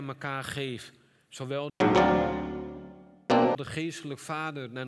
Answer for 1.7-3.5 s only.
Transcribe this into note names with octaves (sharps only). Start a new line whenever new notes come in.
A#1 G#2 F#3
D2 F#3 C4 D5 F5
B2 A#3 C4 D4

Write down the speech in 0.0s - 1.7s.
aan elkaar geven. Zowel